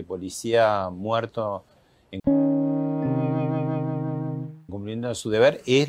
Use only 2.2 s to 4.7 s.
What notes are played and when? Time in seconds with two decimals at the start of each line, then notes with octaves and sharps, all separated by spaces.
2.27 D#3 C#4
3.02 C3 C4